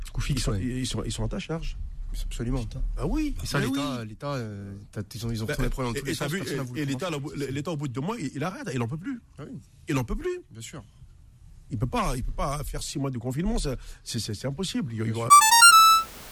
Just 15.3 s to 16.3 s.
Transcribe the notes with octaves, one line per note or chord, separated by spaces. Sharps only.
D6
A5
A#5
F6
E6